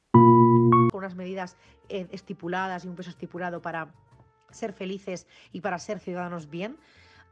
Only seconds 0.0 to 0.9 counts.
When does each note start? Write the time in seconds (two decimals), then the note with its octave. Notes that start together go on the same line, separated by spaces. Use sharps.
0.14 B2 A#3 F4 B5
0.72 C#6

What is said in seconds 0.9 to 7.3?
con unas medidas eh, estipuladas y un peso estipulado para ser felices y para ser ciudadanos bien